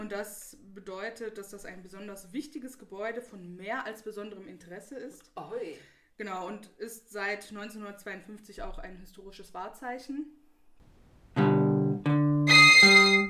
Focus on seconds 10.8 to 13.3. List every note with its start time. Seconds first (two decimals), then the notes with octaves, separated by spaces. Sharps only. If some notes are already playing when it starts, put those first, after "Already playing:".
11.36 B2 D3 G3
12.06 D3
12.48 D#6 C7
12.83 G3